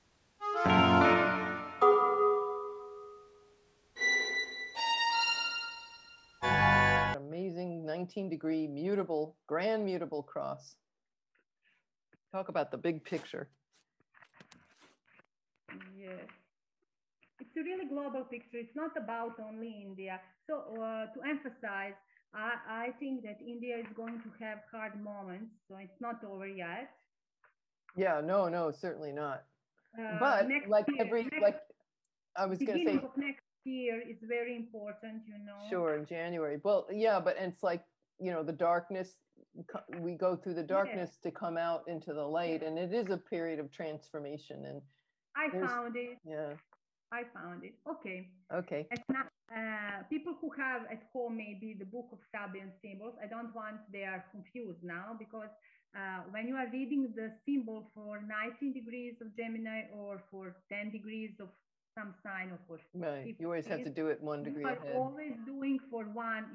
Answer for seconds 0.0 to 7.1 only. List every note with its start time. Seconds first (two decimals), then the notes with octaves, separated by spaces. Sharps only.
0.41 G#4
0.54 F4 A4
0.66 F#2 A#2 A#4
1.01 D4 D#4
1.81 G#4 B4 F#5 B5 D6 D#6
3.97 B6
4.77 A#5
5.14 F6
6.43 G1 B2 B4 C#5 F5 G#5 A6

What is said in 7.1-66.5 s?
amazing 19 degree mutable, grand mutable cross. Talk about the big picture. Yes. It's a really global picture. It's not about only India. So uh, to emphasize, I, I think that India is going to have hard moments, so it's not over yet. Yeah, no, no, certainly not. Uh, but like year, every next, like I was going to say, next year is very important, you know. Sure, in January. Well, yeah, but it's like you know the darkness. We go through the darkness to come out into the light, and it is a period of transformation. And I found it. Yeah. I found it. Okay. Okay. Not, uh, people who have at home maybe the book of Sabian symbols, I don't want they are confused now because uh, when you are reading the symbol for 19 degrees of Gemini or for 10 degrees of some sign or for right. you always have to do it one degree are always doing for one